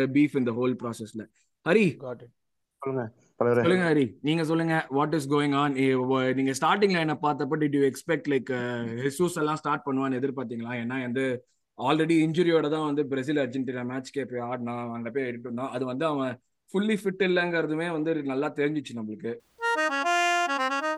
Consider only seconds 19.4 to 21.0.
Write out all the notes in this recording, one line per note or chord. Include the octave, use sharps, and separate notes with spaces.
A#4
D#4
C#4
F4
C#4
C4
C#4
D#4